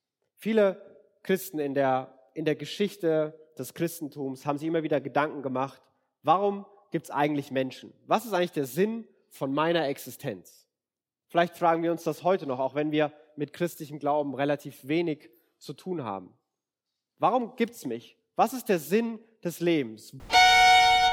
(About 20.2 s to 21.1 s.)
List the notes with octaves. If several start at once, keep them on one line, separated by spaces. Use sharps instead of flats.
A#4 F#5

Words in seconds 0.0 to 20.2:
Viele Christen in der, in der Geschichte des Christentums haben sich immer wieder Gedanken gemacht, warum gibt es eigentlich Menschen? Was ist eigentlich der Sinn von meiner Existenz? Vielleicht fragen wir uns das heute noch, auch wenn wir mit christlichem Glauben relativ wenig zu tun haben. Warum gibt's mich? Was ist der Sinn des Lebens?